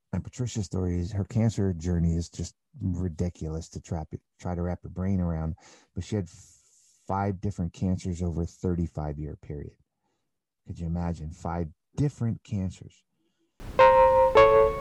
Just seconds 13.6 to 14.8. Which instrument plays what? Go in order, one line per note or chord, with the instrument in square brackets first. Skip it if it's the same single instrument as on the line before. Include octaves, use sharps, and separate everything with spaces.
[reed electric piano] C5 A#5
A4 C#5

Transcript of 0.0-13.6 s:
And Patricia's story is her cancer journey is just ridiculous to try, try to wrap your brain around. But she had five different cancers over a 35 year period. Could you imagine five different cancers?